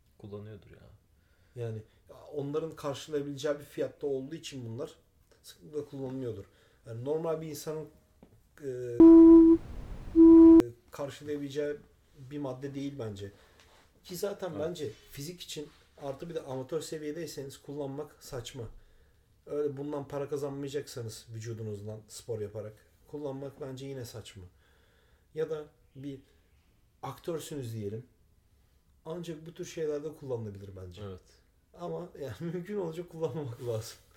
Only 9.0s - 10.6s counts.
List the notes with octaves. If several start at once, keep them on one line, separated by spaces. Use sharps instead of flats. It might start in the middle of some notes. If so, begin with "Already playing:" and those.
Already playing: E4
E4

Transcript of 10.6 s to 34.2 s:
karşılayabileceği bir madde değil bence. Ki zaten evet. bence fizik için artı bir de amatör seviyedeyseniz kullanmak saçma. Öyle bundan para kazanmayacaksanız vücudunuzdan spor yaparak kullanmak bence yine saçma. Ya da bir aktörsünüz diyelim. Ancak bu tür şeylerde kullanılabilir bence. Evet. Ama yani mümkün olunca kullanmamak lazım.